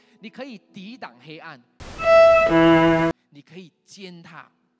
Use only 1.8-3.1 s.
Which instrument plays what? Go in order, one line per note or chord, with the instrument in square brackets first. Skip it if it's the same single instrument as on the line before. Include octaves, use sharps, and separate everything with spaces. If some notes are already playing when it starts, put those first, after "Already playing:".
[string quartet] E5
E3